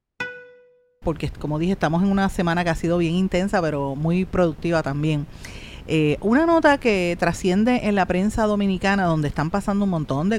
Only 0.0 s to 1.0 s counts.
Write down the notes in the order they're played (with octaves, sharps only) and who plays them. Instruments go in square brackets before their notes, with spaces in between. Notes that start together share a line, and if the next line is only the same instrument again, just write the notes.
[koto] B4